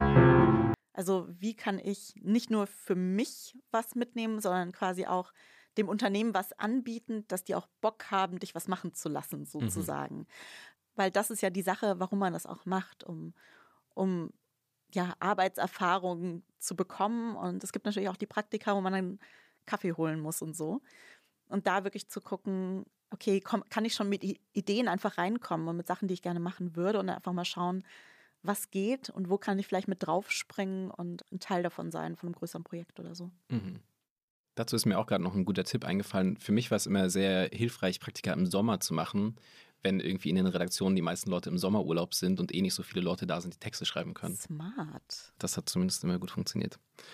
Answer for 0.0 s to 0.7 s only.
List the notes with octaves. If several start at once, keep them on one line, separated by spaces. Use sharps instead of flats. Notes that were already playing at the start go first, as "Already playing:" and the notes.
Already playing: C#2
C3 F3
A2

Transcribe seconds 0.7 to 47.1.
Also wie kann ich nicht nur für mich was mitnehmen, sondern quasi auch dem Unternehmen was anbieten, dass die auch Bock haben, dich was machen zu lassen, sozusagen. Weil das ist ja die Sache, warum man das auch macht, um, um ja, Arbeitserfahrungen zu bekommen. Und es gibt natürlich auch die Praktika, wo man dann Kaffee holen muss und so. Und da wirklich zu gucken, okay, komm, kann ich schon mit Ideen einfach reinkommen und mit Sachen, die ich gerne machen würde und einfach mal schauen, was geht und wo kann ich vielleicht mit draufspringen und ein Teil davon sein, von einem größeren Projekt oder so. Dazu ist mir auch gerade noch ein guter Tipp eingefallen. Für mich war es immer sehr hilfreich, Praktika im Sommer zu machen, wenn irgendwie in den Redaktionen die meisten Leute im Sommerurlaub sind und eh nicht so viele Leute da sind, die Texte schreiben können. Smart. Das hat zumindest immer gut funktioniert.